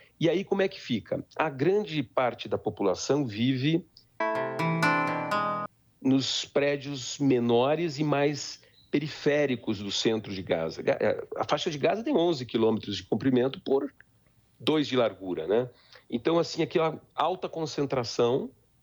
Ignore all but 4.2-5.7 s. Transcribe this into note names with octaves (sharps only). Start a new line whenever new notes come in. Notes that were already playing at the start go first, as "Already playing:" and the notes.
Already playing: A3 E4
C3
E3
C4 D4
B2
G#3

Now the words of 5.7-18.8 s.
nos prédios menores e mais periféricos do centro de Gaza. É, a faixa de Gaza tem 11 quilômetros de comprimento por 2 de largura, né? Então, assim, aquela alta concentração